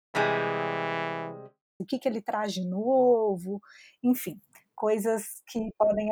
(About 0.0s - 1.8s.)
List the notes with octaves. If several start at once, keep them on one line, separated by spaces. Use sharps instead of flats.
C3 E3 G3 G#3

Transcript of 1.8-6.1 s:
o que, que ele traz de novo, enfim coisas que podem